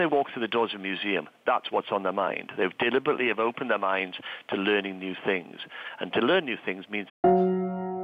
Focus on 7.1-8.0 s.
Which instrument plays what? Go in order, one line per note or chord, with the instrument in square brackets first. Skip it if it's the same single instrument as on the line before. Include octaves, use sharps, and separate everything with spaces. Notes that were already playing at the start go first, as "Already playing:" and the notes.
[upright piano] F#3 F5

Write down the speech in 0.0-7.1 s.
they walk through the doors of a museum, that's what's on their mind. They deliberately have opened their minds to learning new things. And to learn new things means